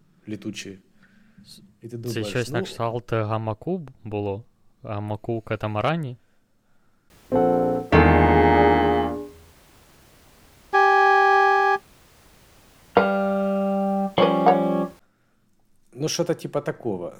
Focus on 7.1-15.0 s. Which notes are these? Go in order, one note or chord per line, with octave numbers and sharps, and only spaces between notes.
A#1 C4 A4 F#5
E2 A#2 D#3 G#3 D4 G#4 A4
G4 G#5
G3 B4 F5
F3 G3 C#4 B4 C#5
C#5 F#5